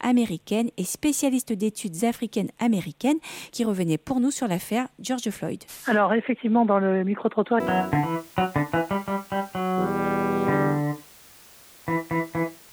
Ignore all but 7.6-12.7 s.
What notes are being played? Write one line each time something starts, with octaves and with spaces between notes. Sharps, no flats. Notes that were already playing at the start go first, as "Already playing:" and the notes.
Already playing: F#2 E3 B3 E4
F#3
D3
E3
F#3
D3
E3
G3
G3
G3
F#3
E2 B2 G3
D3
E3
E3
E3